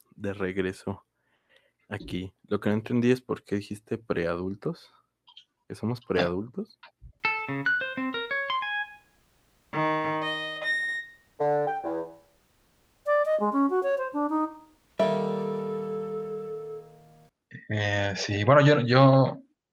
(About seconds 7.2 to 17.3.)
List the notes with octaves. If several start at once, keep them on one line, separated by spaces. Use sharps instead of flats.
A4
C#3
F#6
C5
C4
A#4
C#5
C6
G#5
D#3
D#5
A#6
D3
G5
E2
D5
D#5
G#3
C#4
F#4
C#5
C5
D4
D#4
A#2 D#3 G3 A4 E5